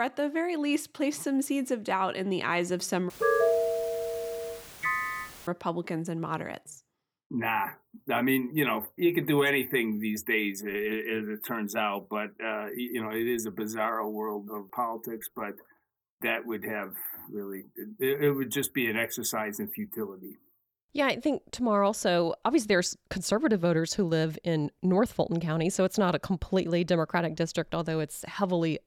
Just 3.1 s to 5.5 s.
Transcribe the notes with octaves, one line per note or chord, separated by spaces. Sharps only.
A4 A#4 C#5 D6 G#6
A#4 E5
C6 D#6 A6 B6 C#7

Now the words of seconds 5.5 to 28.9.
Republicans and moderates? Nah, I mean, you know, you can do anything these days, as it turns out. But uh, you know, it is a bizarre world of politics. But that would have really, it, would just be an exercise in futility. Yeah, I think Tamar also, obviously, there's conservative voters who live in North Fulton County, so it's not a completely Democratic district, although it's heavily